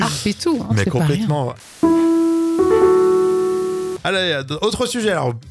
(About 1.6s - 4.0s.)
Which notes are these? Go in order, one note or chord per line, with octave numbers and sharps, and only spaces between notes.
E4
F#4
A4
F#4